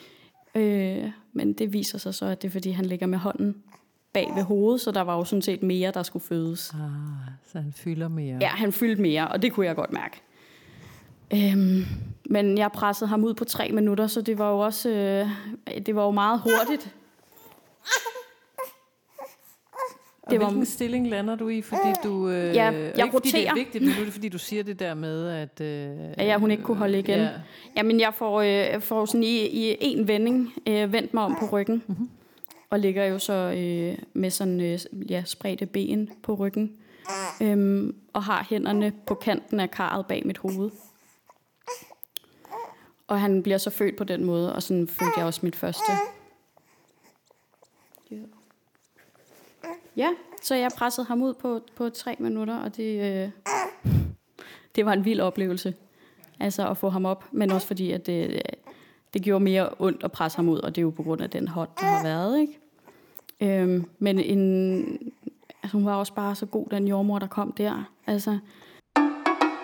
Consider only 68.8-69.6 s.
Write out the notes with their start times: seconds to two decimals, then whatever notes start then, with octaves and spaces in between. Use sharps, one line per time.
68.96 D4 E4
69.26 E4 F#4
69.41 D#4 F4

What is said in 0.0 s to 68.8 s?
Øh, men det viser sig så, at det er, fordi han ligger med hånden bag ved hovedet, så der var jo sådan set mere, der skulle fødes. Ah, så han fylder mere. Ja, han fyldte mere, og det kunne jeg godt mærke. Øhm, men jeg pressede ham ud på tre minutter, så det var jo også øh, det var jo meget hurtigt. det var, hvilken stilling lander du i? Fordi du, øh, ja, jeg ikke, roterer. Fordi det er vigtigt, men nu er det fordi, du siger det der med, at... Øh, ja, hun ikke kunne holde igen. Ja. Jamen, jeg får, øh, får sådan i, i en vending øh, vendt mig om på ryggen. Mm-hmm. Og ligger jo så øh, med sådan øh, ja, spredte ben på ryggen. Øhm, og har hænderne på kanten af karret bag mit hoved. Og han bliver så født på den måde, og sådan følte jeg også mit første. Ja, så jeg pressede ham ud på, på tre minutter, og det, øh, det var en vild oplevelse. Altså at få ham op, men også fordi, at det, det gjorde mere ondt at presse ham ud, og det er jo på grund af den hånd, der har været. Ikke? Øhm, men en, altså hun var også bare så god, den jordmor, der kom der. Altså,